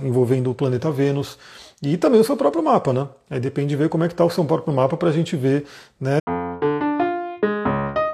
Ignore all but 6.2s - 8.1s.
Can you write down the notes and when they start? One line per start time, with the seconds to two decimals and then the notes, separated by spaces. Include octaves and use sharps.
6.27 F2
6.62 D3
6.81 D4
7.00 F4
7.43 G#3
7.65 C#2
7.96 D#5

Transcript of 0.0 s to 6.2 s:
Envolvendo o planeta Vênus. E também o seu próprio mapa, né? Aí depende de ver como é que está o seu próprio mapa para a gente ver, né?